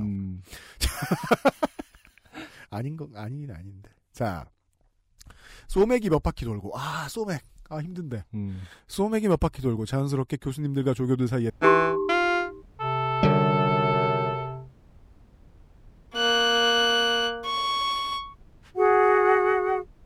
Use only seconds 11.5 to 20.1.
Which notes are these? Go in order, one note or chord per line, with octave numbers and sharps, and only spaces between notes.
E3 D#4 G4 C6
F4
C3 A4
F#2 D3 G3
A#3 F#6
C#6
F#4 G#4 F#5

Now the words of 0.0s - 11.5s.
음, 아닌 거 아니긴 아닌데. 자, 소맥이 몇 바퀴 돌고 아 소맥 아 힘든데 음, 소맥이 몇 바퀴 돌고 자연스럽게 교수님들과 조교들 사이에